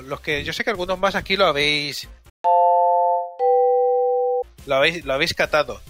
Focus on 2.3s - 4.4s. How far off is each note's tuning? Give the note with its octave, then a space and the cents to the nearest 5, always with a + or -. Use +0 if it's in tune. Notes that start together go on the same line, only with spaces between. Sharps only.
C5 +0 F5 +0 A5 +0
B4 +0 G5 +0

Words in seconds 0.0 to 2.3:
Los que yo sé que algunos más aquí lo habéis